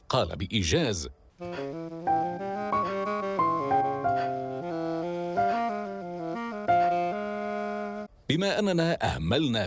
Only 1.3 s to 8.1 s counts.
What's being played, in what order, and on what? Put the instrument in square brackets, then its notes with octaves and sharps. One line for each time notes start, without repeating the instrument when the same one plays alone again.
[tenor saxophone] F3
C#3
E3
E3
F3
[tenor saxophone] E3 [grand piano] G5
[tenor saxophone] F3
G3
G#3
[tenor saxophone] G#3 [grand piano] C#6
[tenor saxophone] F3
G3
G#3
G3
[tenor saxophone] E3 [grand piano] C6
[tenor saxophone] C#3
[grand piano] G5
[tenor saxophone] C#3
[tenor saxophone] C3 [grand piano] F5
[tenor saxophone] F3
E3
F3
[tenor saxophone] G3 [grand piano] F5
[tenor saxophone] A#3
G#3
G3
F3
E3
A#3
G#3
[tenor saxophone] F3 [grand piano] F5
[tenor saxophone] F3
G#3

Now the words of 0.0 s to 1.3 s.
قال بإيجاز